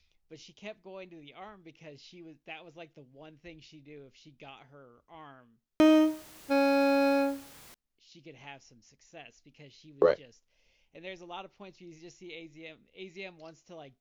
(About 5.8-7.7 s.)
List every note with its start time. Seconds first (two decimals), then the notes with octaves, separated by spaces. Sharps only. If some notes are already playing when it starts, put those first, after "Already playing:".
Already playing: D#4
6.50 C#4